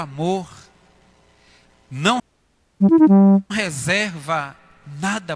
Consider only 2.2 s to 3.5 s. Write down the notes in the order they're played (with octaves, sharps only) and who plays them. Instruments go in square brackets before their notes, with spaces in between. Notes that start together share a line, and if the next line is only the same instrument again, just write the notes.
[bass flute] G3
E4
D#4
G3